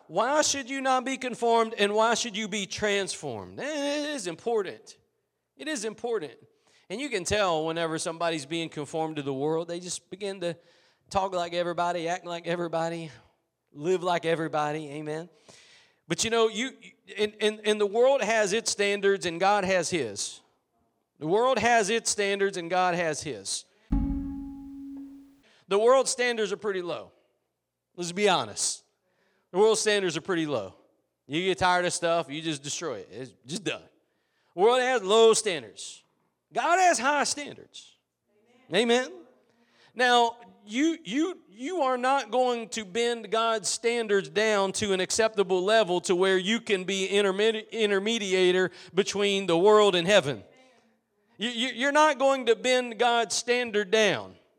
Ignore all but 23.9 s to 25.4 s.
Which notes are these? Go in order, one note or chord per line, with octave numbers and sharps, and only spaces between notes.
C#4